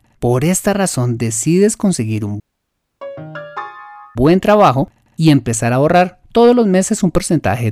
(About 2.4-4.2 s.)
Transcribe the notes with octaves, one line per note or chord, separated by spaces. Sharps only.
C#5
D#3
D5 F6 G#6
G#5 C6 C#6 D#6 A6